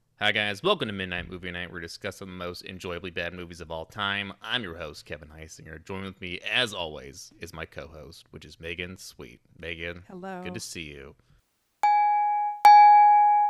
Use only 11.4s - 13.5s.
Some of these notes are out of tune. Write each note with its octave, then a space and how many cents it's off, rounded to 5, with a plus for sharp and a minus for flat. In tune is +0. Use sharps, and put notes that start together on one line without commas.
G#5 +0
G#5 +0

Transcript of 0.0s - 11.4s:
Hi guys, welcome to Midnight Movie Night. We're discussing the most enjoyably bad movies of all time. I'm your host, Kevin Heisinger. Joining with me, as always, is my co-host, which is Megan Sweet. Megan, Hello. Good to see you.